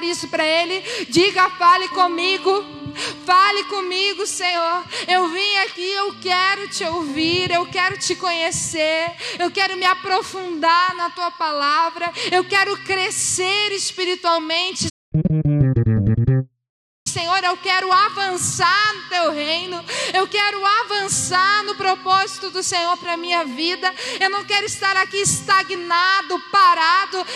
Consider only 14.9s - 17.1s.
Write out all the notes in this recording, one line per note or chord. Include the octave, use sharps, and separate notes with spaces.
D#3
F#3
D#3
D3
C3
A#2
A2
G2
A2
A#2
C3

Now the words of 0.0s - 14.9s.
isso para Ele? Diga, fale comigo. Fale comigo, Senhor. Eu vim aqui, eu quero te ouvir, eu quero te conhecer, eu quero me aprofundar na tua palavra, eu quero crescer espiritualmente,